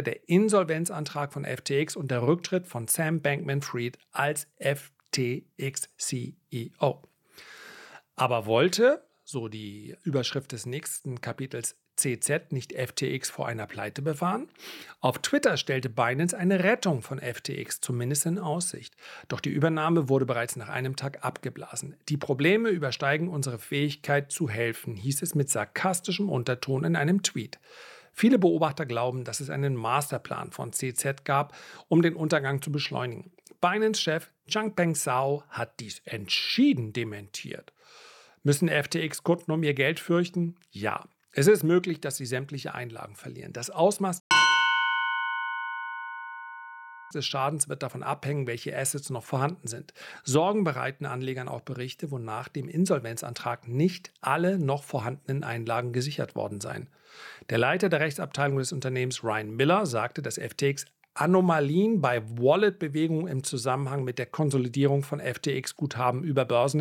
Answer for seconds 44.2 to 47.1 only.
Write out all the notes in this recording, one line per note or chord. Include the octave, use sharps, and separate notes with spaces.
A#5 C6 F#6 C#7 F#7 G7